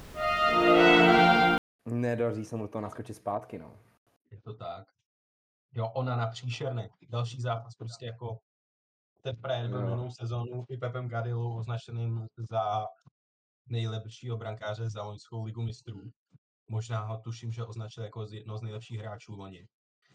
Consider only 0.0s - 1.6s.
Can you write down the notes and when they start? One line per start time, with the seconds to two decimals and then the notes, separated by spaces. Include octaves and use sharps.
0.18 D#5 F5
0.48 D3 F3 A#3
0.78 E5 F#5
1.07 F5 G5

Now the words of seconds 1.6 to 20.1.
nedaří se mu to naskočit zpátky, no. Je to tak. Jo, ona na příšerný. Další zápas prostě jako teprve no. minulou sezónu i Pepem Guardiola označeným za nejlepšího brankáře za loňskou ligu mistrů. Možná ho tuším, že označil jako jedno z nejlepších hráčů loni.